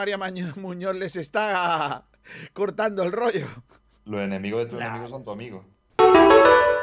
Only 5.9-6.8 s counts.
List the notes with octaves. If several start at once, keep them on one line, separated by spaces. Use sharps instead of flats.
F#4 A4
E4 G4
A4 C#5
B4 D5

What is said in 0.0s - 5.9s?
María Maño- Muñoz les está cortando el rollo. Los enemigos de tus enemigos son tus amigos.